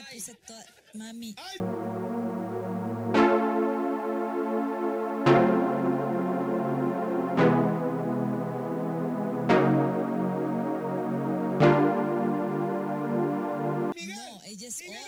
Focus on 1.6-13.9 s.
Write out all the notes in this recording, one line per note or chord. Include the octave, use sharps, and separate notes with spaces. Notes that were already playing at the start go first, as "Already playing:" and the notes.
Already playing: A2 F#3 A#3
A3 C#4 F4 A4
C#3 F#3 A3 C4 F4
C3 E3 G#3 B3
C#3 F#3 A#3 D#4
D3 G3 A#3 D4 F4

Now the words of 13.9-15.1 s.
Miguel, no, ella es Miguel.